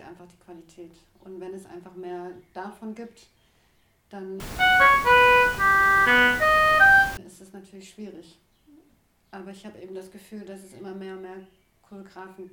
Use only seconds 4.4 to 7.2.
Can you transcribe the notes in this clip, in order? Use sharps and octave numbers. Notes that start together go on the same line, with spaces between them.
F#5
C#5
B4
G4
B3
D#5
G5